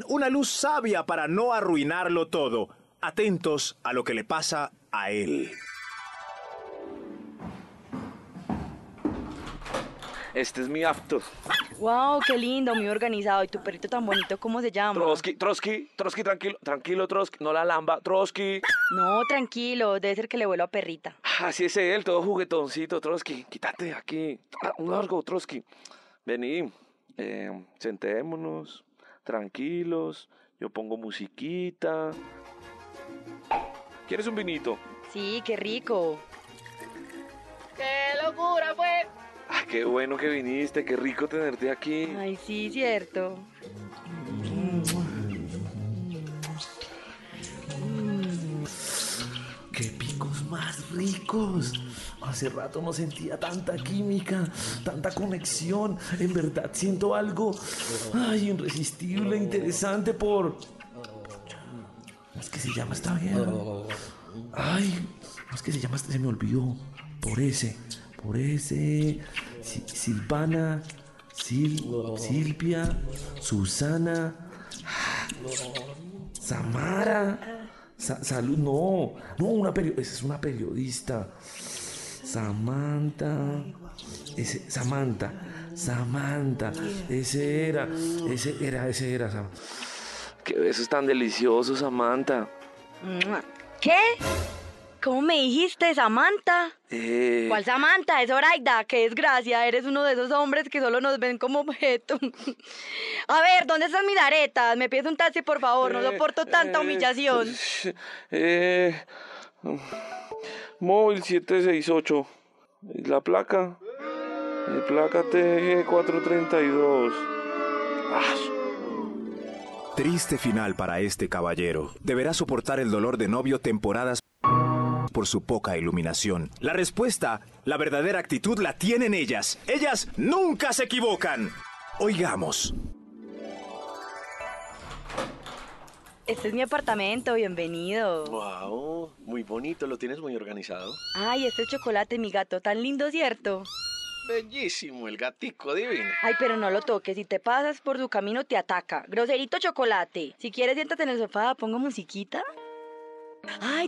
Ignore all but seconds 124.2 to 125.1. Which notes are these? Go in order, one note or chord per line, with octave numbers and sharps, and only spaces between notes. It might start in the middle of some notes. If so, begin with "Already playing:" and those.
B2 D#3 B3 C#6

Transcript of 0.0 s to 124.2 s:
una luz sabia para no arruinarlo todo. Atentos a lo que le pasa a él. Este es mi after. Wow, qué lindo, muy organizado. ¿Y tu perrito tan bonito, cómo se llama? Trotsky, Trotsky, Trotsky, tranquilo, tranquilo, Trotsky, no la lamba, Trotsky. No, tranquilo, debe ser que le vuelo a perrita. Así es él, todo juguetoncito, Trotsky. Quítate de aquí. Ah, Un largo, Trotsky. Vení, eh, sentémonos, tranquilos. Yo pongo musiquita. ¿Quieres un vinito? Sí, qué rico. ¡Qué locura fue! Qué bueno que viniste, qué rico tenerte aquí. Ay, sí, cierto. ¡Qué picos más ricos! Hace rato no sentía tanta química, tanta conexión. En verdad siento algo, ay, irresistible, interesante por... ¿Cómo es que se llama esta vieja? Ay, ¿cómo es que se llama? Se me olvidó. Por ese, por ese... Si- Silvana, Sil- Silvia, Susana, Samara. Sa- salud, no. No, una periodista. Es una periodista. Samantha. Ese, Samantha. Samantha. Ese era. Ese era, ese era. Sam- Qué besos tan deliciosos, Samantha. ¿Qué? ¿Cómo me dijiste, Samantha? Eh, ¿Cuál Samantha? Es Zoraida. Qué desgracia. Eres uno de esos hombres que solo nos ven como objeto. A ver, ¿dónde están mis aretas? Me pides un taxi, por favor. No eh, soporto tanta eh, humillación. Eh, móvil 768. La placa. eh, placa TG432. Ah, Triste final para este caballero. Deberá soportar el dolor de novio temporadas